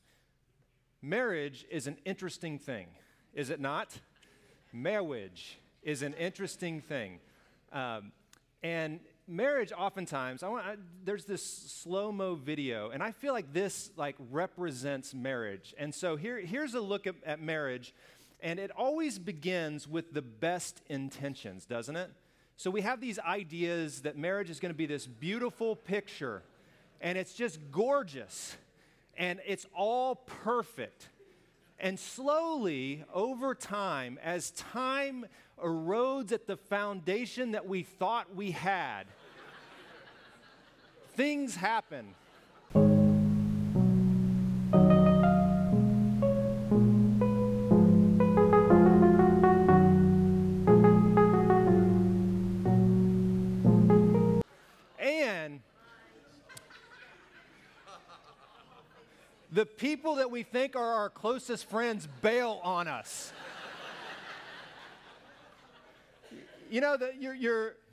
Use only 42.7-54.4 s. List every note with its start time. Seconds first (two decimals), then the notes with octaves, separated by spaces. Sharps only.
42.75 G#2 D#3 G#3 C#5
43.75 B2 F#3
44.73 F2 D#3 F#3 D#5
44.90 D#5
45.06 D#5
45.23 F5
45.73 B2 G#3
46.22 C#5
46.71 A#2 G#3
47.21 B4
47.71 G#2 F3 G#3
48.20 B4
48.37 G#4
48.53 G#4
48.70 F2 F3 G#3 F4
48.86 F#4
49.02 F4
49.19 F#4
49.43 F#4
49.69 F#2 D#3 F#3 F#4
50.67 A#2 F3 G#3 G#4
50.84 G#4
51.17 G#4
51.34 F#4
51.50 F#4
51.66 G#2 F#3 F4
52.66 A#2 F#3 F#4
53.65 A#2 F3 G#3
53.90 G#4
54.14 A#4